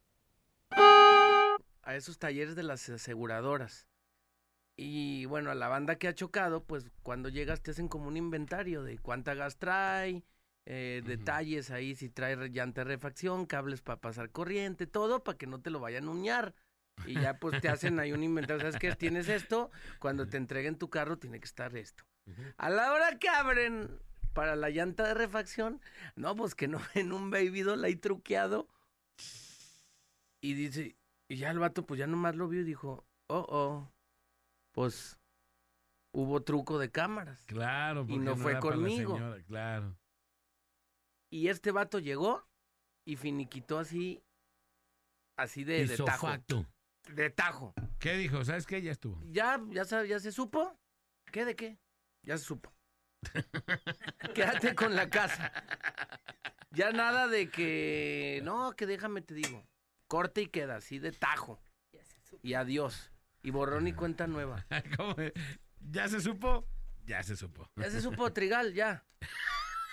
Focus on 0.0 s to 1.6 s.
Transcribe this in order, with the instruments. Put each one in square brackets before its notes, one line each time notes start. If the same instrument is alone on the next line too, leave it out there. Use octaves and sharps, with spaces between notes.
[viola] G#4 G5